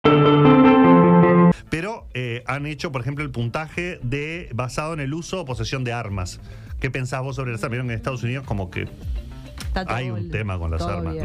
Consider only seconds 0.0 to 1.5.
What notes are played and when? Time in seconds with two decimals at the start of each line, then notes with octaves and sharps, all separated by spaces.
0.05 D3 A4
0.25 D3 A4
0.45 C4 A4
0.64 C4 A4
0.84 F3
1.04 F3
1.23 F3